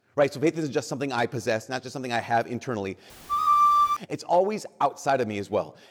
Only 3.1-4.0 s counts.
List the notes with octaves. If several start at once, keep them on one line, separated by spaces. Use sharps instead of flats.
D6
D#6
D6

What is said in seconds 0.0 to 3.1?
Right? So faith isn't just something I possess, not just something I have internally.